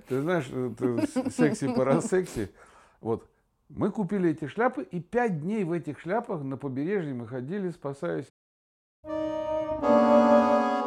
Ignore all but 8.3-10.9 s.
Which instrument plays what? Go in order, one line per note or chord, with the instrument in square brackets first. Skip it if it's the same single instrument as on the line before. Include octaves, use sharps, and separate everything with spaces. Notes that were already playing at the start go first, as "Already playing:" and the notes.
[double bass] D#4 [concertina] D5
[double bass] A#3 D4 [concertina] B3 C#4 G#4